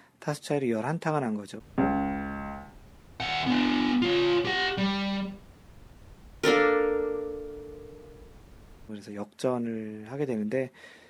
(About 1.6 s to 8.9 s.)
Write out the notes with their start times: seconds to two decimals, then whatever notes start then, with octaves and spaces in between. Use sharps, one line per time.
1.78 C#2
3.20 D#2 F#5
3.46 B3 D4
4.02 F4 C#5
4.45 G4 F#5
4.78 G3
6.43 A#3 D4 A4 A#4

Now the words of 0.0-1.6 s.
타수 차이로 11타가 난 거죠.